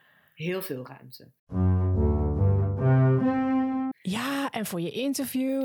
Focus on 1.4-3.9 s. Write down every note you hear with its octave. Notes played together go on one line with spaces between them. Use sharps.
F#2
D2
G2
C3
C4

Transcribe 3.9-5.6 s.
Ja, en voor je interview.